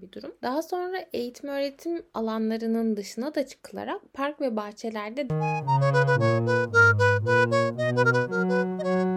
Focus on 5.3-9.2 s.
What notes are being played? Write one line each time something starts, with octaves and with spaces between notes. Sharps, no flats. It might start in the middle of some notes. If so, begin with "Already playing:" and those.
Already playing: D#3
G#5
C#3 A#5
C#5
B4
B4
A#2 C#5
B4
G#2 A#4
B4
A#2 B4
C#5
B2 D#5
B4
A#4
B4
F#3 A#4
B4
D#5
F#3 C#5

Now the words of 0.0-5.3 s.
bir durum. Daha sonra eğitim öğretim alanlarının dışına da çıkılarak park ve bahçelerde